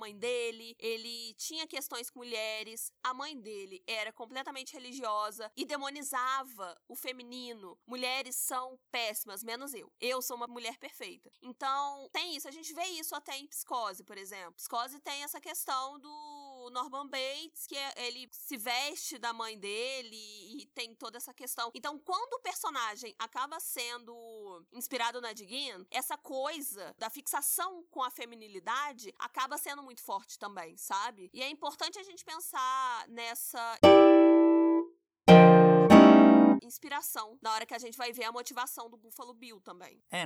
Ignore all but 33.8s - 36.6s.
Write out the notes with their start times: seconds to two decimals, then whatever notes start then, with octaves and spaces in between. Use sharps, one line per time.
33.83 E4 G4 A4 D5
35.28 D3 F3 A#4 C5 D#5 G5
35.90 G3 A3 B3 C#4 D#4 E4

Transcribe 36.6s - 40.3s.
inspiração na hora que a gente vai ver a motivação do Buffalo Bill também. É,